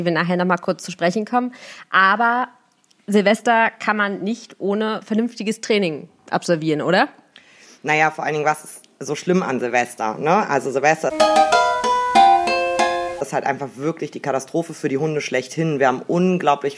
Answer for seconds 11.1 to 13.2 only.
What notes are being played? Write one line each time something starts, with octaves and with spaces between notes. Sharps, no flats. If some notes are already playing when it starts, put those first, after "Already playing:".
Already playing: D#4
D#5 G#5
G5
B4 F5
B4
F4 G5
C5
F4 G#5